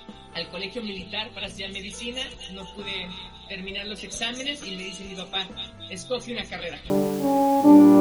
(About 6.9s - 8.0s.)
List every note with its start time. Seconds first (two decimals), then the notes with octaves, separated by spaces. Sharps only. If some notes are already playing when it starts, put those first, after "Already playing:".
Already playing: D3 G3
7.21 C#4
7.63 A#2 G3 D4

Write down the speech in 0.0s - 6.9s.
al colegio militar para estudiar medicina, no pude terminar los exámenes y me dice mi papá, escoge una carrera,